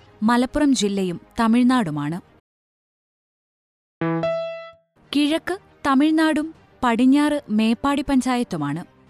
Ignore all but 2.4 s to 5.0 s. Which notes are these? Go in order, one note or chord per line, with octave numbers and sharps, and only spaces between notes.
E3
E5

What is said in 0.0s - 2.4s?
മലപ്പുറം ജില്ലയും തമിഴ്നാടുമാണ്.